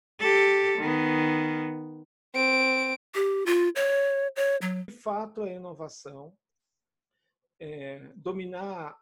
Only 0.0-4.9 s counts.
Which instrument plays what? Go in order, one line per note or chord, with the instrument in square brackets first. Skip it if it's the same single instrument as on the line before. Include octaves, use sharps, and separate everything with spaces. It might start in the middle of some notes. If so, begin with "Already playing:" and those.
[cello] G4 A4
D#3 B3
[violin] C4 D7
[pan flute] G4
F4
C#5
C#5
F#3